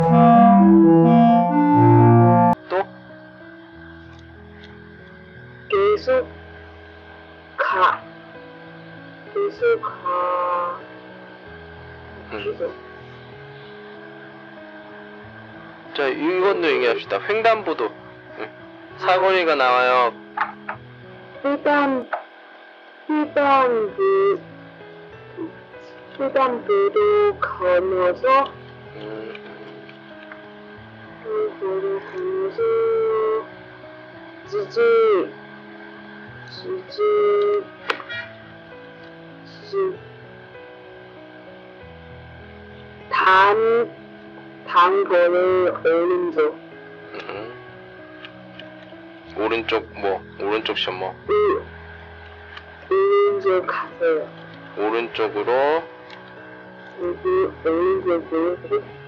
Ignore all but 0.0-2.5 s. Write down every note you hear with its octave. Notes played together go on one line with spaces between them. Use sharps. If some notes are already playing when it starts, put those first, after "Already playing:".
Already playing: E3
A#3
G3
E4
E3
A#3
F3
D4
A#2
A#3
F3